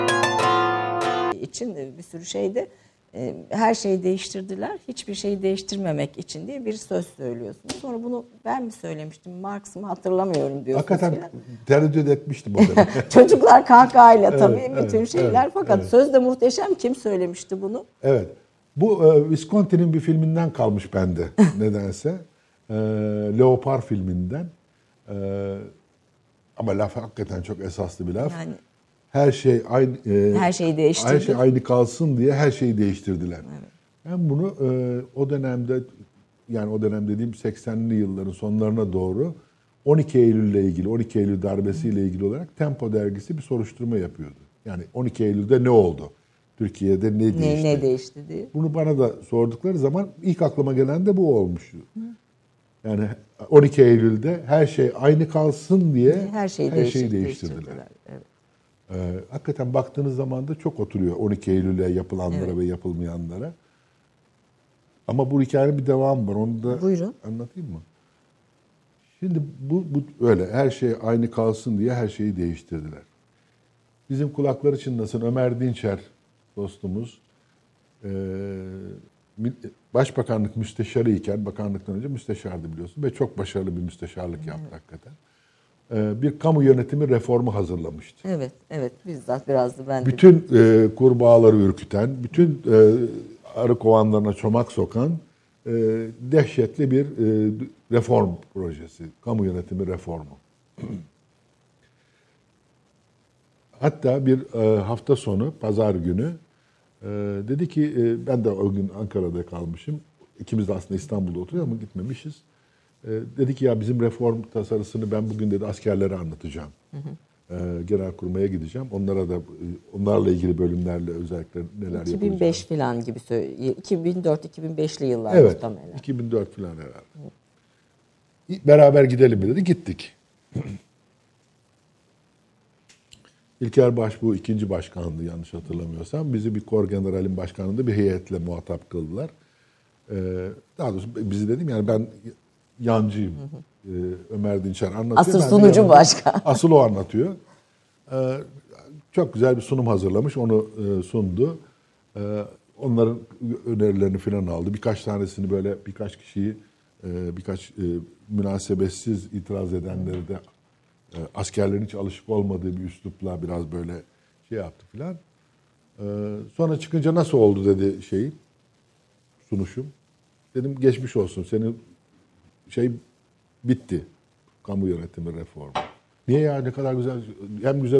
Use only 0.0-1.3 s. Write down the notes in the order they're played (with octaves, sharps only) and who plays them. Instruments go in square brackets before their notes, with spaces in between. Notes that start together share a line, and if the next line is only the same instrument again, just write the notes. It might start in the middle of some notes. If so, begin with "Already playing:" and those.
Already playing: [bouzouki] A2 B3 F4
G#5
A5
A2 F3 B3 F4
A2 F3 B3 F4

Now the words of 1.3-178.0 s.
için bir sürü şey de her şeyi değiştirdiler. Hiçbir şeyi değiştirmemek için diye bir söz söylüyorsunuz. Sonra bunu ben mi söylemiştim, Marx mı hatırlamıyorum diyorsunuz. Hakikaten filan. tereddüt etmiştim o dönem. Çocuklar kahkahayla tabii Evet, bütün evet, şeyler. evet, Fakat evet. söz de muhteşem. Kim söylemişti bunu? evet. Bu e, Visconti'nin bir filminden kalmış bende nedense. E, Leopar filminden. E, ama laf hakikaten çok esaslı bir laf. Yani- her şey aynı e, Her şeyi değiştirdi. Her şey aynı kalsın diye her şeyi değiştirdiler. Ben bunu e, o dönemde yani o dönem dediğim 80'li yılların sonlarına doğru 12 Eylül ile ilgili, 12 Eylül darbesiyle ilgili olarak Tempo dergisi bir soruşturma yapıyordu. Yani 12 Eylül'de ne oldu? Türkiye'de ne değişti? Ne, ne değişti diye. Bunu bana da sordukları zaman ilk aklıma gelen de bu olmuştu. Yani 12 Eylül'de her şey aynı kalsın diye Her şeyi, her şeyi değiştirdiler. değiştirdiler. Evet. Ee, hakikaten baktığınız zaman da çok oturuyor 12 Eylül'e yapılanlara Evet. ve yapılmayanlara. Ama bu hikayenin bir devamı var. Onu da Buyurun. anlatayım mı? Şimdi bu, bu öyle her şey aynı kalsın diye her şeyi değiştirdiler. Bizim kulakları çınlasın Ömer Dinçer dostumuz e, başbakanlık müsteşarı iken bakanlıktan önce müsteşardı biliyorsun ve çok başarılı bir müsteşarlık yaptı hakikaten. E, bir kamu yönetimi reformu hazırlamıştı. Evet, evet. Bizzat biraz da ben de Bütün e, kurbağaları ürküten, bütün e, arı kovanlarına çomak sokan e, dehşetli bir e, reform projesi, kamu yönetimi reformu. Hatta bir e, hafta sonu, pazar günü e, dedi ki, e, ben de o gün Ankara'da kalmışım. İkimiz de aslında İstanbul'da oturuyor ama gitmemişiz. E, dedi ki ya bizim reform tasarısını ben bugün dedi askerlere anlatacağım. E, Genelkurmay'a gideceğim. Onlara da e, onlarla ilgili bölümlerle özellikle neler yapılacak. 2005 falan gibi söyle 2004-2005'li yıllar Evet. muhtemelen. 2004 falan herhalde. Beraber gidelim mi dedi. Gittik. İlker Başbuğ ikinci başkandı yanlış hatırlamıyorsam. Bizi bir kor generalin başkanlığında bir heyetle muhatap kıldılar. Ee, daha doğrusu bizi dedim yani ben yancıyım. Ee, Ömer Dinçer anlatıyor. Asıl ben sunucu başka. Asıl o anlatıyor. Ee, çok güzel bir sunum hazırlamış. Onu e, sundu. Ee, onların önerilerini falan aldı. Birkaç tanesini böyle birkaç kişiyi e, birkaç e, münasebetsiz itiraz edenleri de e, askerlerin hiç alışık olmadığı bir üslupla biraz böyle şey yaptı filan. Ee, sonra çıkınca nasıl oldu dedi şey sunuşum. Dedim geçmiş olsun senin şey bitti. Kamu yönetimi reformu. Niye ya ne kadar güzel hem güzel